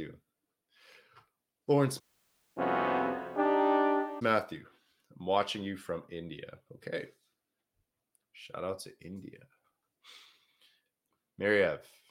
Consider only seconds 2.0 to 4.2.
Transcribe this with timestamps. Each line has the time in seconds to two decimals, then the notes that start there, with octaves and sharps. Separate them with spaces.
2.57 C2 F2 C3 B3 C#4 F#4
3.36 D4 D#4 G4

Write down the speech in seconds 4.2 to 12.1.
Matthew, I'm watching you from India. Okay. Shout out to India. Mariev,